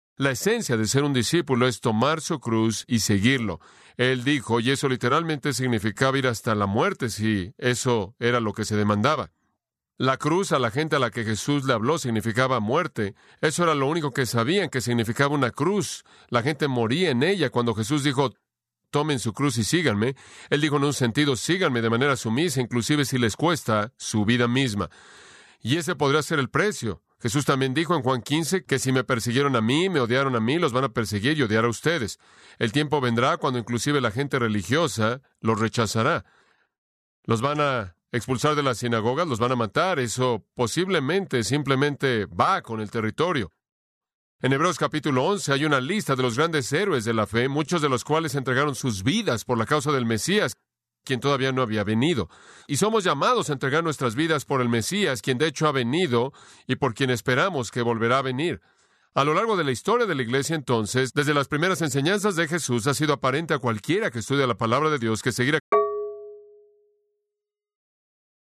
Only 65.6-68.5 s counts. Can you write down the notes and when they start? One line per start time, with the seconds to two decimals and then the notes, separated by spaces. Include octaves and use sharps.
65.72 G#4 E5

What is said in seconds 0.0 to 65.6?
La esencia de ser un discípulo es tomar su cruz y seguirlo. Él dijo, y eso literalmente significaba ir hasta la muerte si eso era lo que se demandaba. La cruz a la gente a la que Jesús le habló significaba muerte. Eso era lo único que sabían que significaba una cruz. La gente moría en ella cuando Jesús dijo, tomen su cruz y síganme. Él dijo en un sentido, síganme de manera sumisa, inclusive si les cuesta su vida misma. Y ese podría ser el precio. Jesús también dijo en Juan 15 que si me persiguieron a mí, me odiaron a mí, los van a perseguir y odiar a ustedes. El tiempo vendrá cuando inclusive la gente religiosa los rechazará. Los van a expulsar de las sinagogas, los van a matar. Eso posiblemente simplemente va con el territorio. En Hebreos capítulo 11 hay una lista de los grandes héroes de la fe, muchos de los cuales entregaron sus vidas por la causa del Mesías, quien todavía no había venido. Y somos llamados a entregar nuestras vidas por el Mesías, quien de hecho ha venido y por quien esperamos que volverá a venir. A lo largo de la historia de la Iglesia entonces, desde las primeras enseñanzas de Jesús, ha sido aparente a cualquiera que estudia la palabra de Dios que seguir a